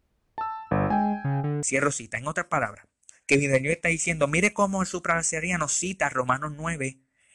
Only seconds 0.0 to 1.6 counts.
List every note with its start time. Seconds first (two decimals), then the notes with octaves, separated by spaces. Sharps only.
0.38 A5 E6
0.71 G1
0.90 G#3 G5 G#5
1.24 C#3
1.44 D3